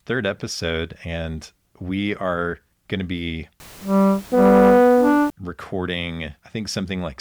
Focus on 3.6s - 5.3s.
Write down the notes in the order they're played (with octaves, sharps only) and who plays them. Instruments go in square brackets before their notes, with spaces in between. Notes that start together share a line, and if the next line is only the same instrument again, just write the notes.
[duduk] G3
[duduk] G3 [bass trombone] B3
[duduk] D4